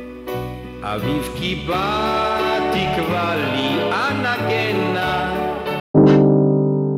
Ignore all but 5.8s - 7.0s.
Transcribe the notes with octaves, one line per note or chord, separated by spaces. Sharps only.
D3 G3 C4 D#4